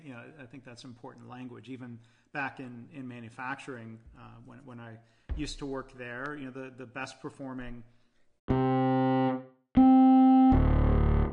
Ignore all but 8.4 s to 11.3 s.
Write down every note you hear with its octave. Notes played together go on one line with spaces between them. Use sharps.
C3
C4
D1